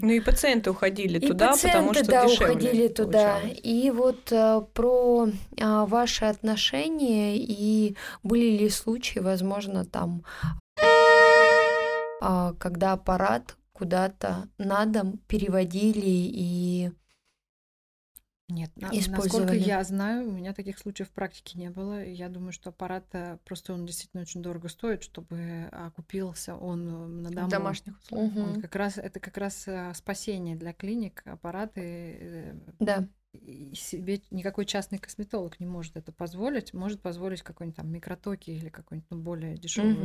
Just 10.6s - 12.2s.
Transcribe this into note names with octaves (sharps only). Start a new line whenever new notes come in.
A#4 D#5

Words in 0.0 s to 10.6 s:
Ну и пациенты уходили и туда, пациенты, потому что да, дешевле уходили туда. получалось. И вот про ваши отношения и были ли случаи, возможно, там,